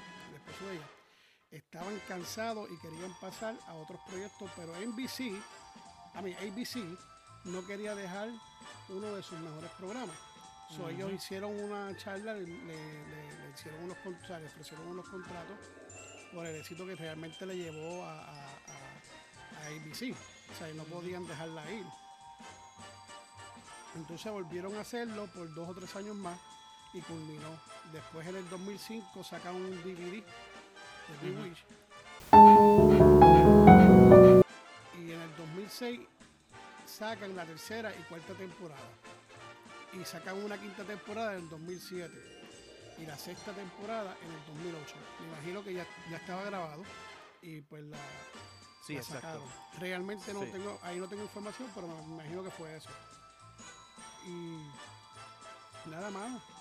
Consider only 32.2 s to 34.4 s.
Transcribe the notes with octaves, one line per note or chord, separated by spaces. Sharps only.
G#3 A5
G#3
D2
D2
E3 G#5
G#3
F#1 F#5
B2
F#3 D5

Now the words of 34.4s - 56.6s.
y en el 2006 sacan la tercera y cuarta temporada. Y sacan una quinta temporada en el 2007 y la sexta temporada en el 2008. Me imagino que ya, ya estaba grabado y pues la, sí, sacaron. Realmente no tengo, ahí no tengo información, pero me imagino que fue eso. Y nada más,